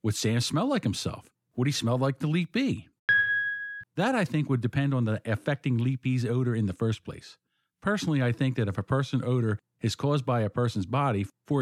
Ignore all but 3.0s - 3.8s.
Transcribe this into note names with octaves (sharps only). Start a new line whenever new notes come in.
G#6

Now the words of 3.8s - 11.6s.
That, I think, would depend on the affecting Leapee's odor in the first place. Personally, I think that if a person's odor is caused by a person's body, for